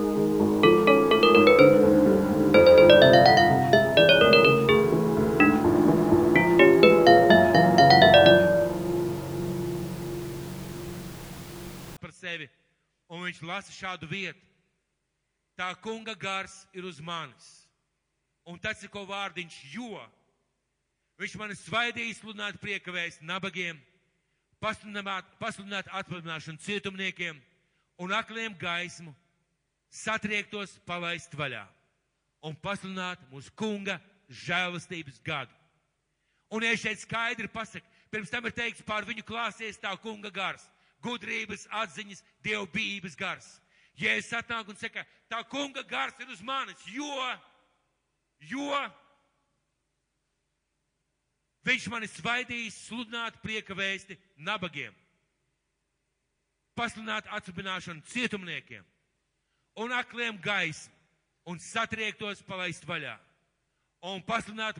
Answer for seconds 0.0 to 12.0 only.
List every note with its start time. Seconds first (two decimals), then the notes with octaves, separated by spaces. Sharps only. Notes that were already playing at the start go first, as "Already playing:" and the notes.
Already playing: G#2 G#3 A#4
0.16 D#3
0.40 G#1
0.63 F3 A4
0.87 C#4 A4
1.11 A3 A4
1.23 A#4
1.35 G#2 A#4
1.47 B4
1.58 D3 C5
1.83 D#2
2.06 G3
2.30 D#2
2.54 F2 C5
2.67 C5
2.78 G1 C5
2.90 D5
3.02 C3 E5
3.13 F5
3.26 G1 F#5
3.37 F5
3.50 C3
3.73 G#3 E5
3.97 E3 D5
4.09 C#5
4.21 D2 A#4
4.33 A#4
4.44 C#3 A#4
4.68 D2 G#4
4.92 E3
5.16 D2
5.40 G#2 D4
5.64 A#1
5.88 E3
6.11 A#1
6.35 F3 F4
6.59 C#4 G4
6.83 G#3 B4
7.07 A#2 F5
7.30 F#2 E5
7.54 E3 F5
7.78 C#3 F5
7.90 F#5
8.02 F#1 E5
8.14 D5
8.26 F3 D5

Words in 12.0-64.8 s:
par sevi, un viņš lasa šādu vietu. Tā kunga gars ir uz manis, un tas ir ko vārdiņš, jo viņš man svaidīja sludināt prieka vēst nabagiem, pasludināt atpazināšanu cietumniekiem un akliem gaismu, satriektos palaist vaļā un pasludināt mūsu kunga žēlastības gadu. Un ja šeit skaidri pasaka, pirms tam ir teikts pār viņu klāsies tā kunga gars, gudrības, atziņas, dievbības gars. Ja es atnāku un saka, tā kunga gars ir uz manis, jo, jo viņš mani svaidījis sludināt prieka vēsti nabagiem, pasludināt atsubināšanu cietumniekiem un akliem gaismu un satriektos palaist vaļā un pasludināt